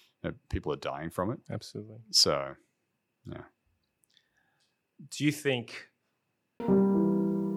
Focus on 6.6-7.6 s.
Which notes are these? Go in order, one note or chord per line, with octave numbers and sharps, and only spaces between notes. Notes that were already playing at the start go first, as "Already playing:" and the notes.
Already playing: A#3
G3
E3